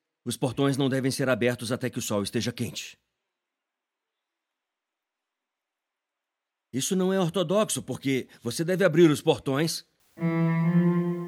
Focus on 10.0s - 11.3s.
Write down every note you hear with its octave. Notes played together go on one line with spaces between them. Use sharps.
E3
F3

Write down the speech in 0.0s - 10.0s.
os portões não devem ser abertos até que o sol esteja quente. Isso não é ortodoxo, porque você deve abrir os portões